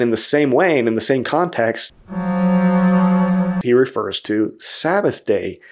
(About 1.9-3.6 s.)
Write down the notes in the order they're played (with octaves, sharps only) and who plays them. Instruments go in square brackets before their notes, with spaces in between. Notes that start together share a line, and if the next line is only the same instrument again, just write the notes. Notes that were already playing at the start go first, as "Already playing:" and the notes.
[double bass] F3 F#3